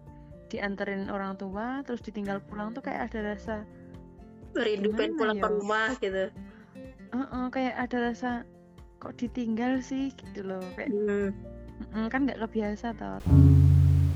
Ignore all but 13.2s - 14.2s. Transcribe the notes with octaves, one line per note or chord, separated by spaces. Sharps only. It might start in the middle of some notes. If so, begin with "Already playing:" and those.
F2 C#3